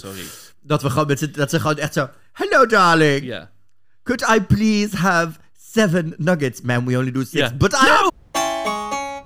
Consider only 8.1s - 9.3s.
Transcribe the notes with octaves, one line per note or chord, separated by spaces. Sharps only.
C#4 E4 G5 A5 C6
G#3 C#6
C#4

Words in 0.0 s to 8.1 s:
sorry. Dat we gewoon met z'n- dat ze gewoon echt zo. Hello, darling. Ja. Could I please have seven nuggets? Man, we only do six. But I No!